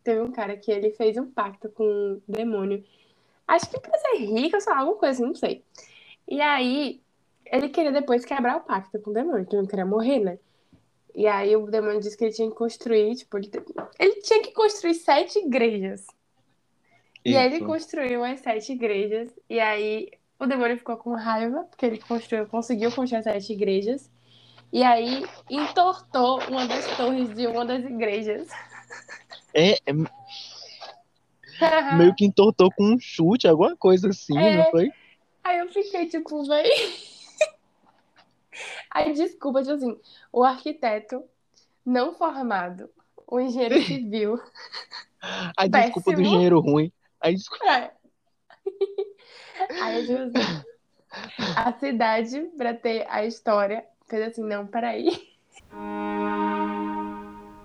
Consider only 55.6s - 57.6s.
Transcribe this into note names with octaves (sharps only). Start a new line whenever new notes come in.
G#3 D#4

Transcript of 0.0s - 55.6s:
Teve um cara que ele fez um pacto com um demônio. Acho que pra ser rico, sei lá, alguma coisa assim, não sei. E aí, ele queria depois quebrar o pacto com o demônio, que não queria morrer, né? E aí o demônio disse que ele tinha que construir, tipo, ele, ele tinha que construir sete igrejas. E aí ele construiu as sete igrejas. E aí o demônio ficou com raiva, porque ele construiu, conseguiu construir as sete igrejas. E aí entortou uma das torres de uma das igrejas. É, é meio que entortou com um chute, alguma coisa assim, É. não foi? Aí eu fiquei tipo, véi. Aí desculpa, tipo assim, o arquiteto não formado, o engenheiro civil. A desculpa do engenheiro ruim. A desculpa... É. Aí, tipo assim, a cidade, pra ter a história, fez assim, não, peraí.